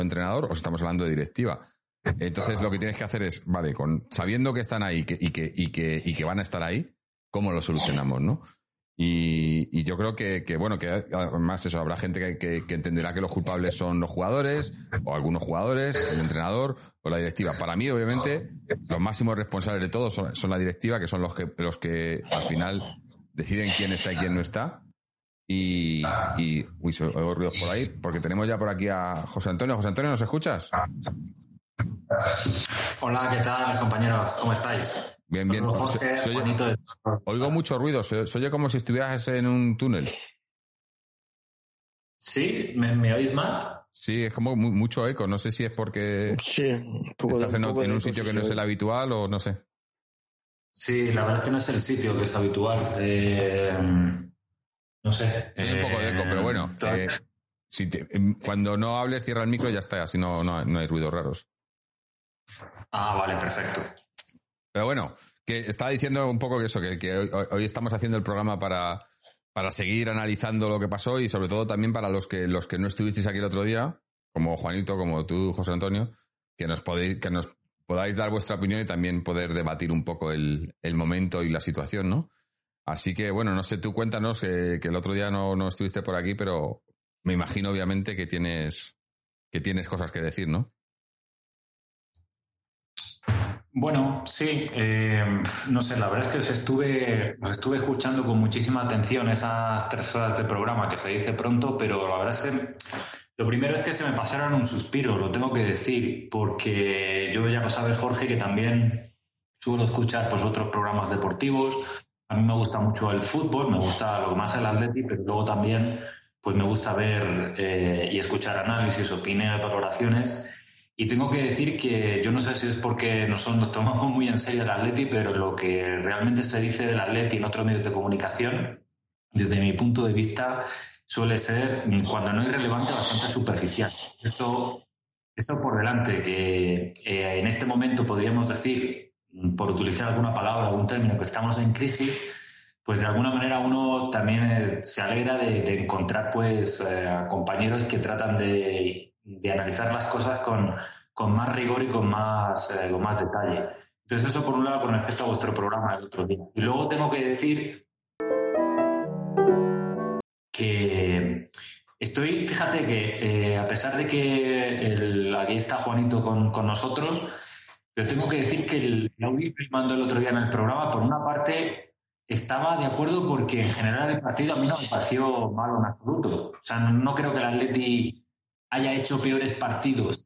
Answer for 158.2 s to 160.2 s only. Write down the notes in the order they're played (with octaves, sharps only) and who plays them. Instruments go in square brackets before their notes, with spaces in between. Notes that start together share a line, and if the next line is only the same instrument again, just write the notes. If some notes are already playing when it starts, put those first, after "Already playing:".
Already playing: [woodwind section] E3 A3 D#4 A4
[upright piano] C5
[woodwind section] E3 G3 B3 E4 [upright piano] D#5
[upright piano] E5
[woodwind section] D#2 D#3 F#3
[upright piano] G4
[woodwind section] F#2 D#3 G3 [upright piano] F#4
[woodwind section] G2 E3 A3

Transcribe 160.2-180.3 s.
que estoy, fíjate que eh, a pesar de que aquí está Juanito con, nosotros, pero tengo que decir que el, audio que mando el otro día en el programa, por una parte, estaba de acuerdo porque en general el partido a mí no me pareció malo en absoluto. O sea, no creo que el Atleti haya hecho peores partidos,